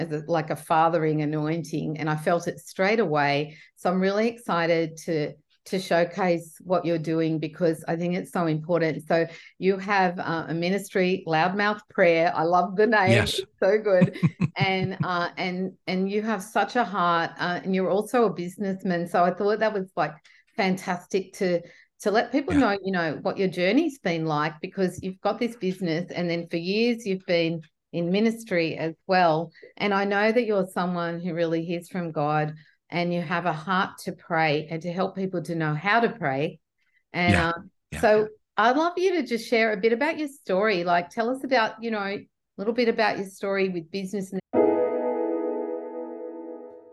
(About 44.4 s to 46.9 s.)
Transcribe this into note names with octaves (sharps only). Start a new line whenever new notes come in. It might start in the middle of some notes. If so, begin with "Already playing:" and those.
B3 D#4 E4 G#4 A4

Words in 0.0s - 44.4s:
as a, like a fathering anointing and i felt it straight away so i'm really excited to to showcase what you're doing because I think it's so important. So you have uh, a ministry, Loudmouth Prayer. I love the name; yes. so good. and uh, and and you have such a heart, uh, and you're also a businessman. So I thought that was like fantastic to to let people yeah. know, you know, what your journey's been like because you've got this business, and then for years you've been in ministry as well. And I know that you're someone who really hears from God and you have a heart to pray and to help people to know how to pray. And yeah. Um, yeah. so I'd love you to just share a bit about your story. Like, tell us about, you know, a little bit about your story with business and